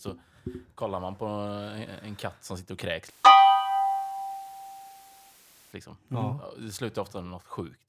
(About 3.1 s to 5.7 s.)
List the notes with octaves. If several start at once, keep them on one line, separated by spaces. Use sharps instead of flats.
G5 B5 C#6 D#6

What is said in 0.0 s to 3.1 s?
så kollar man på en, katt som sitter och kräks.